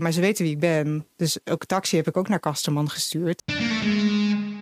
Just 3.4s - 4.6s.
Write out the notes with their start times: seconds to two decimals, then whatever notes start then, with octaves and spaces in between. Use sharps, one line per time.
3.49 D4
3.60 A#3
3.71 A3
3.82 G#3